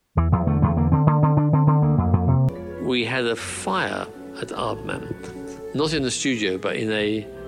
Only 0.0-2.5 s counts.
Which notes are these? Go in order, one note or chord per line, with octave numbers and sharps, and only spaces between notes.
E2 E3
E2 F3
D3 A3
E2 A3
D3 A#3
D3 C4
D3 A#3
D3 C4
D3 D4
D3 C4
D3 C4
D2 A#3
F2
F2
C3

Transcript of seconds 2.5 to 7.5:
we had a fire at Aardman not in the studio but in a,